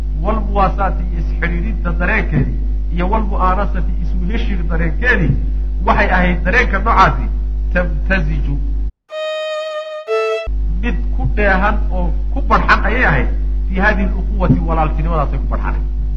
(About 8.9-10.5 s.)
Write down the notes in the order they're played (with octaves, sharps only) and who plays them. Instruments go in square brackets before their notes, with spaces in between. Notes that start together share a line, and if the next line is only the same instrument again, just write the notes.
[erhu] D#5
[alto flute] A4 [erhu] E5